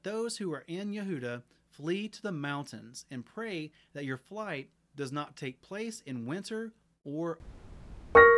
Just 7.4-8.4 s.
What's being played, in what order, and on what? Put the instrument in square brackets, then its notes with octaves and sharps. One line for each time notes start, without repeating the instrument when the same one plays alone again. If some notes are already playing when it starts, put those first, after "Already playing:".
[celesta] A#4 [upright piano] C#6 F6 A#6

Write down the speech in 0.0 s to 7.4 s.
those who are in Yehuda flee to the mountains and pray that your flight does not take place in winter or